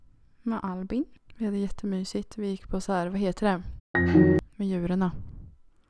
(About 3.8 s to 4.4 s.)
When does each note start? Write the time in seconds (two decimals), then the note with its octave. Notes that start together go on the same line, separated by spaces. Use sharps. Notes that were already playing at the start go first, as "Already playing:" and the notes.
3.94 F2 A#6
4.14 D#3 F#3